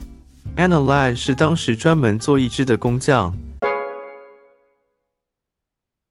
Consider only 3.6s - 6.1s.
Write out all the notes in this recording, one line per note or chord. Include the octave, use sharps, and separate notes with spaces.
G#4 B4 C#5 F5